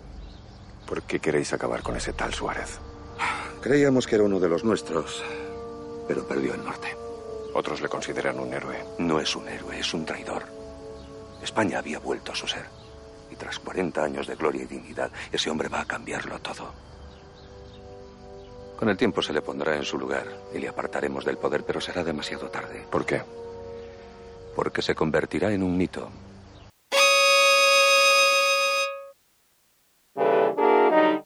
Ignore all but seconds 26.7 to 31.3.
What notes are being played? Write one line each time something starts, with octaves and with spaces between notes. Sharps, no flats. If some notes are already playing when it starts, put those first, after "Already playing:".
C#5 D#6
D#2 C#3 E3 G3 A4 B4
A#3 D4 E4 F#4 G#4 A#4
D3 F#3 G3 D#4